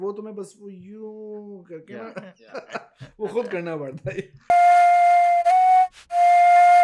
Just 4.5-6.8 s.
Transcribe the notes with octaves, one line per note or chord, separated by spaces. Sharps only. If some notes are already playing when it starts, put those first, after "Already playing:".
Already playing: F5
F5
F#5
F5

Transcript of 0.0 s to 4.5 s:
वो तुम्हें बस वो यूं करके Yeah, ना yeah. वो खुद करना पड़ता है.